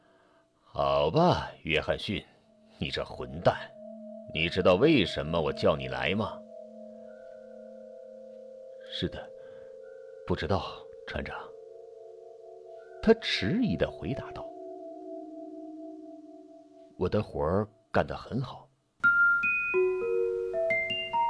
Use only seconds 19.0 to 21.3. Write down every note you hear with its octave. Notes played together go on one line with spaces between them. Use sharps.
F6
D#7
F#4
A#4
E5
C7
F7
A#5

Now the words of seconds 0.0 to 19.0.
：“好吧，约翰逊，你这混蛋，你知道为什么我叫你来吗？”“是的，不知道。”船长，他迟疑的回答道：“我的活儿干得很好，